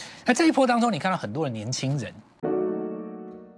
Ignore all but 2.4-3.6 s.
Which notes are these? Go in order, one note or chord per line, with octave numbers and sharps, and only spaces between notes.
F#3 A3 A#3 D#4 F#4 D5